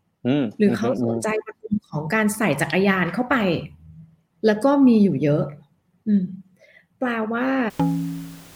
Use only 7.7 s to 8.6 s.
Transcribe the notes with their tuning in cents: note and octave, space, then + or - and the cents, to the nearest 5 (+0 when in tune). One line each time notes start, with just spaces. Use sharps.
E3 +25 C#4 +0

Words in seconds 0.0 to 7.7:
หรือเขาสนใจประตูของการใส่จักรยานเข้าไปแล้วก็มีอยู่เยอะแปลว่า